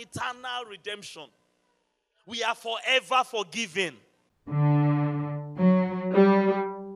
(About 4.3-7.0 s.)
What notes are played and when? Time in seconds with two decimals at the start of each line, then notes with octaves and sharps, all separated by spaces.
4.49 D3
5.58 F#3
6.13 G3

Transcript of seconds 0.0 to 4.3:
eternal redemption. We are forever forgiven.